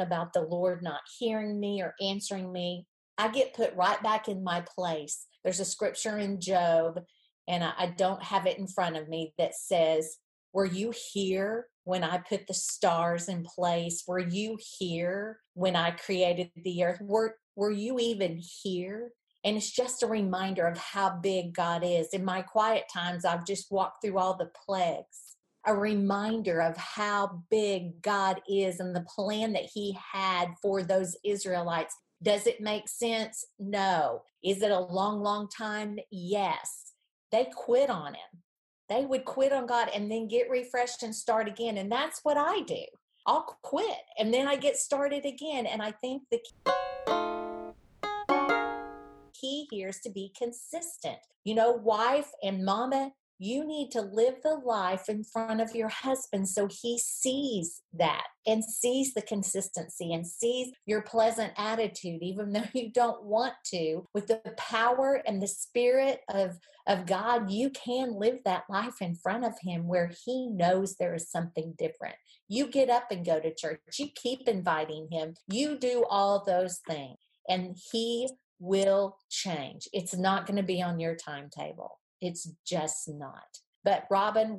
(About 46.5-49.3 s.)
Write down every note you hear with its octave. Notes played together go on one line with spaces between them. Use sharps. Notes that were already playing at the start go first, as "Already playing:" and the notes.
C5 C#5 F#5
A3 D#4 F4
G#4
C#4 D4 F#4 C#6
G#4 A#4 F5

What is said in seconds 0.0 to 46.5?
about the Lord not hearing me or answering me, I get put right back in my place. There's a scripture in Job, and I, I don't have it in front of me, that says, Were you here when I put the stars in place? Were you here when I created the earth? Were, were you even here? And it's just a reminder of how big God is. In my quiet times, I've just walked through all the plagues a reminder of how big God is and the plan that He had for those Israelites. Does it make sense? No. Is it a long, long time? Yes. They quit on Him. They would quit on God and then get refreshed and start again. And that's what I do. I'll quit and then I get started again. And I think the